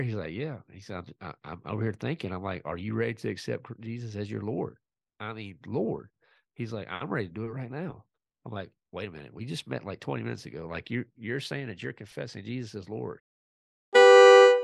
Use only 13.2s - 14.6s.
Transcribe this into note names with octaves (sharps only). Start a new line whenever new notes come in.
G4 B4